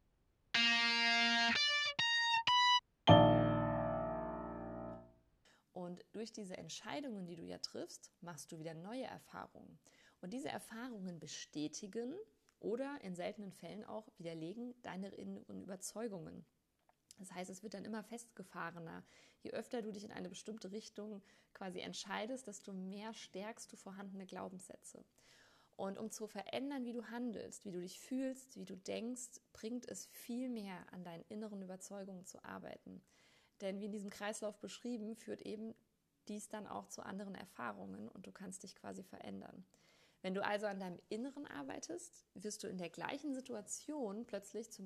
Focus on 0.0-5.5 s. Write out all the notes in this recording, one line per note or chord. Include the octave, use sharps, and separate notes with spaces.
A#3
D5
A#5
B5
A#1 D#3 D5 F5 A5 G7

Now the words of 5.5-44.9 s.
Und durch diese Entscheidungen, die du ja triffst, machst du wieder neue Erfahrungen. Und diese Erfahrungen bestätigen oder in seltenen Fällen auch widerlegen deine inneren Überzeugungen. Das heißt, es wird dann immer festgefahrener. Je öfter du dich in eine bestimmte Richtung quasi entscheidest, desto mehr stärkst du vorhandene Glaubenssätze. Und um zu verändern, wie du handelst, wie du dich fühlst, wie du denkst, bringt es viel mehr an deinen inneren Überzeugungen zu arbeiten. Denn wie in diesem Kreislauf beschrieben, führt eben dies dann auch zu anderen Erfahrungen und du kannst dich quasi verändern. Wenn du also an deinem Inneren arbeitest, wirst du in der gleichen Situation plötzlich zum